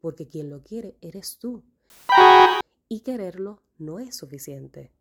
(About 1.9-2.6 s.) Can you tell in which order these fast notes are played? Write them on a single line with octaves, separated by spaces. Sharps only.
B5 G5 A#5 F#4 G#4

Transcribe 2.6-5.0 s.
Y quererlo no es suficiente.